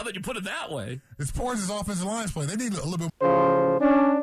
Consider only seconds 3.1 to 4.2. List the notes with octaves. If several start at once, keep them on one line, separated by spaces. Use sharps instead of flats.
A1 C#3 F3 C5
C#4 D4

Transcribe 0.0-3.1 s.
that you put it that way. it's poor as his offensive line's play. They need a little bit